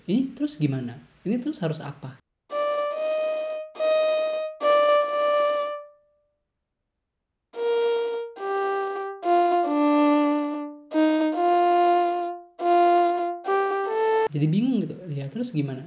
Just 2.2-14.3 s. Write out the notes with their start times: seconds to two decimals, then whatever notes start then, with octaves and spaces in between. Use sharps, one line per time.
2.52 D5
2.94 D#5
3.78 D#5
4.62 D5
5.05 D5
7.56 A#4
8.41 G4
9.25 F4
9.67 D4
10.93 D#4
11.35 F4
12.62 F4
13.46 G4
13.88 A4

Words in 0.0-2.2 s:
Ini terus gimana? Ini terus harus apa?